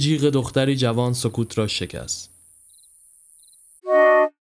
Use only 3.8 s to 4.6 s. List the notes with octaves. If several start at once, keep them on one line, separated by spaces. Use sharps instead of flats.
D4 F#4 D#5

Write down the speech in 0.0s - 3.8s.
جیغ دختری جوان سکوت را شکست.